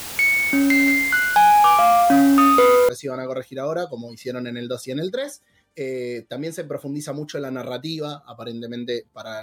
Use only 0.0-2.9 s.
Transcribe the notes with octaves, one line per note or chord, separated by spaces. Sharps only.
C#7
C#4
C7
C7
F#6
G#5
D6
F5
C#4
D#6
B4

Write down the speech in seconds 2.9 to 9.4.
que sí van a corregir ahora, como hicieron en el 2 y en el 3. Eh, también se profundiza mucho en la narrativa, aparentemente, para